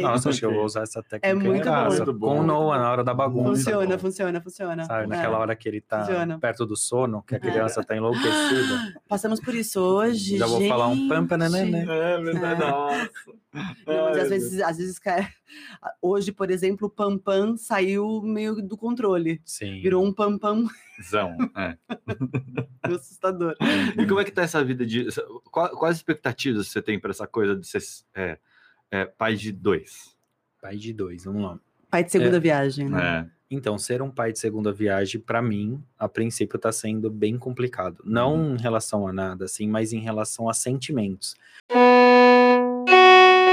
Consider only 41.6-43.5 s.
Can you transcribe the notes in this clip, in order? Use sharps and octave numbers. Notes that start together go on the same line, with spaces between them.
B3
F#4